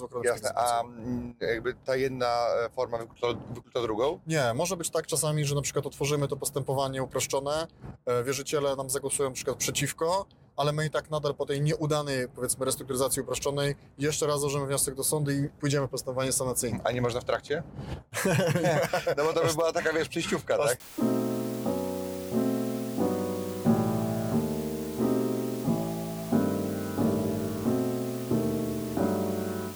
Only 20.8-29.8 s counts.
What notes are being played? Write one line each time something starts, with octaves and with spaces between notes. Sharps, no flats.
B2 A3 C4 D#4
F#2 F#3 B3
B2 A3 C4
G2 F#3 B3 D#4 F#4
B1 A2 E3 G3
D#2 D#3 A3
B2 A3 C4 D#4 G4
A1 A2 E3
G2 D#3 A3 C4
A1 G2 D#3 A3
B2 A3 C4
E1 D#2 D#3 A3
G2 F#3 A3 D#4 F#4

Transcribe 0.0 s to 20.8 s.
ochronę przed Jasne, egzekucją. a jakby ta jedna e, forma wyklucza, wyklucza drugą? Nie, może być tak czasami, że na przykład otworzymy to postępowanie uproszczone, e, wierzyciele nam zagłosują na przykład przeciwko, ale my i tak nadal po tej nieudanej, powiedzmy, restrukturyzacji uproszczonej jeszcze raz złożymy wniosek do sądu i pójdziemy w postępowanie sanacyjne. A nie można w trakcie? no bo to by była taka, wiesz, przejściówka, Aż, tak?